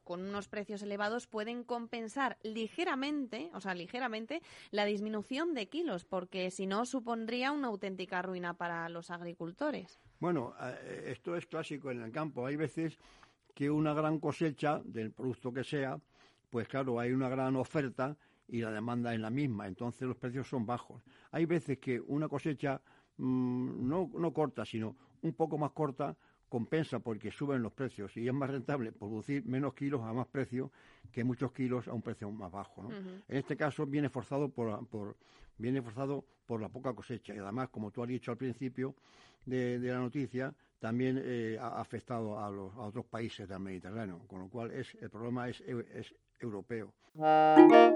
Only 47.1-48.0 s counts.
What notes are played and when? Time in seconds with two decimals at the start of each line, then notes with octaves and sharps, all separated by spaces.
47.18 D#3
47.56 D#4 F4 G#5
47.70 A#3 G4 D#5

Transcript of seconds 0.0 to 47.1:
con unos precios elevados pueden compensar ligeramente, o sea, ligeramente, la disminución de kilos, porque si no supondría una auténtica ruina para los agricultores. Bueno, eh, esto es clásico en el campo. Hay veces que una gran cosecha del producto que sea, pues claro, hay una gran oferta y la demanda es la misma, entonces los precios son bajos. Hay veces que una cosecha mm, no, no corta, sino un poco más corta, compensa porque suben los precios y es más rentable producir menos kilos a más precio que muchos kilos a un precio más bajo. ¿no? En este caso viene forzado por, por, viene forzado por la poca cosecha y además, como tú has dicho al principio de, la noticia, también eh, ha afectado a, los, a otros países del Mediterráneo, con lo cual es, el problema es, es europeo.